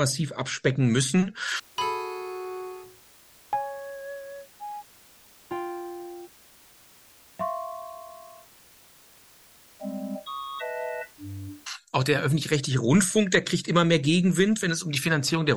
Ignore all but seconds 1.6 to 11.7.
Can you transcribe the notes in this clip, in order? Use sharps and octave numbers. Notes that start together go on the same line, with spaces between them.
F#4 G#4 A4 B5
C#5 G#5
G#5
F4 G5
E5 F5 C6 C#6
G3 G#3 C4
C#6 D#6
B4 D#5 E5 A5
G2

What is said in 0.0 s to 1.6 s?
massiv abspecken müssen.